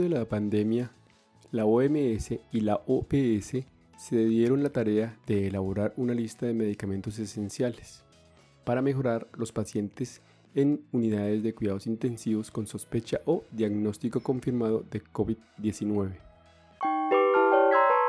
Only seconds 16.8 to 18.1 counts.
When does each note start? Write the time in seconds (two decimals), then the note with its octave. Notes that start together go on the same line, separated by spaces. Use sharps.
16.81 D#4 G5 C#6
17.11 G4 B4 B5 D6
17.34 E4 G4 A5 F6
17.52 C#5 D5 G5
17.71 A#5 C6 E6 G#6 B6
17.90 B4 A5 C#6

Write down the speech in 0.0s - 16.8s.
de la pandemia, la OMS y la OPS se dieron la tarea de elaborar una lista de medicamentos esenciales para mejorar los pacientes en unidades de cuidados intensivos con sospecha o diagnóstico confirmado de COVID-19,